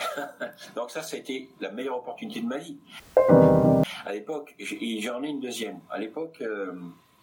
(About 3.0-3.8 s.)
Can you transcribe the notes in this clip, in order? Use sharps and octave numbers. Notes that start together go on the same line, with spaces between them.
C5
E2 C3 D#3 G3 B4
C3 D#3 G3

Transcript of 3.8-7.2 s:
À l'époque, j'en ai une deuxième. À l'époque, euh,